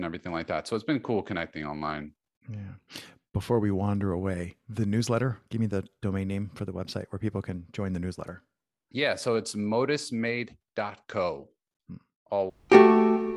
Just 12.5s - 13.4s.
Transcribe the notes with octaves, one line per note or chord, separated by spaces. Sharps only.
A3 F#4 G4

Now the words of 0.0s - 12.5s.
everything like that. So it's been cool connecting online. Yeah. Before we wander away, the newsletter, give me the domain name for the website where people can join the newsletter. Yeah. So it's modusmade.co, hmm. all